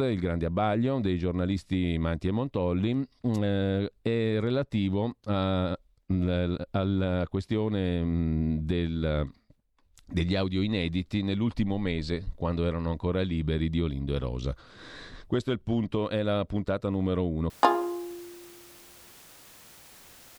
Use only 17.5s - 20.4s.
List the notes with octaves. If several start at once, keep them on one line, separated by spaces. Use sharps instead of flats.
F4 G#4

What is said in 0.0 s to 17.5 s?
Il Grande Abbaglio, dei giornalisti Manti e Montolli, eh, è relativo alla questione mm, del degli audio inediti nell'ultimo mese, quando erano ancora liberi, di Olindo e Rosa. Questo è il punto, è la puntata numero uno